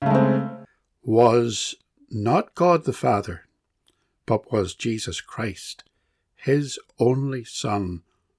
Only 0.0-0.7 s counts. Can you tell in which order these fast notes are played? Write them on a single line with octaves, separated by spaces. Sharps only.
C#3 A3 G#3 C4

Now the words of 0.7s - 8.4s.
was not God the Father, but was Jesus Christ, his only Son,